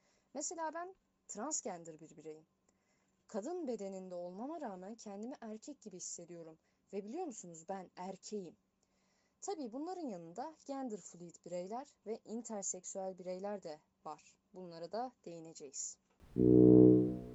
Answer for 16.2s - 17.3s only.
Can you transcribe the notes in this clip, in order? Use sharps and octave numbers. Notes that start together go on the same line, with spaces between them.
B1